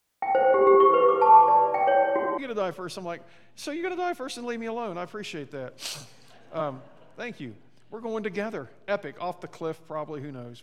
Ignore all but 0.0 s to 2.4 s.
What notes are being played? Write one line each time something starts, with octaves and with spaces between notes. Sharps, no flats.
G5
C5
G4
G4
C#6
B4
D6
A5
D5
G5
C#5
F#4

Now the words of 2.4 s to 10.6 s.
get to die first. I'm like, so you're going to die first and leave me alone. I appreciate that. Um, thank you. We're going together. Epic, off the cliff, probably, who knows.